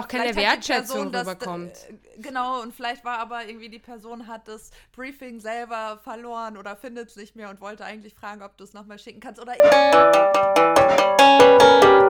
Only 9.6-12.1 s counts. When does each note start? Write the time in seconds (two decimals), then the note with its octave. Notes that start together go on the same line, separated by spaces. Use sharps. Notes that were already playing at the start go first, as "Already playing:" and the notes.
Already playing: D5
9.72 C#4
9.92 E3
10.13 G3
10.34 G3
10.56 E3
10.76 G3 C#5
10.98 G3
11.19 C#4
11.39 G3 B4
11.60 C#4 A#4
11.82 G3 G4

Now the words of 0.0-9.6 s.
auch keine Wertschätzung Person, rüberkommt. Das, äh, genau, und vielleicht war aber irgendwie die Person hat das Briefing selber verloren oder findet es nicht mehr und wollte eigentlich fragen, ob du es nochmal schicken kannst. Oder